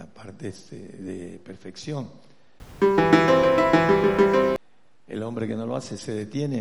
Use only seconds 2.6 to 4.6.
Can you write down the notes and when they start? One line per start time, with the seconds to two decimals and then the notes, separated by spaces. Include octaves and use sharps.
2.82 G3
2.98 E3
3.13 E3
3.28 C4
3.43 C4
3.58 E4
3.73 E3
3.89 G3
4.04 G3
4.18 G3
4.34 C4